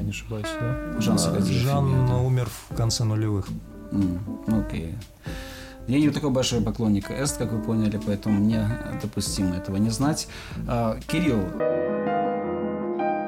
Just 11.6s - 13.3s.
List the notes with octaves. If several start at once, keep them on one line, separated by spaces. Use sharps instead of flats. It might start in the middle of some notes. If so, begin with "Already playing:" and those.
Already playing: D#3 B3 D5 D#5
F2
G#3
D#3 F5
B3
F2
G#3
F3
D#4 G5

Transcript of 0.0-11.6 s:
не ошибаюсь, да? Жан А, Сагадеев. Жан в умер в конце нулевых. Ну, Окей. Я не такой большой поклонник Эст, как вы поняли, поэтому мне допустимо этого не знать. А, Кирилл,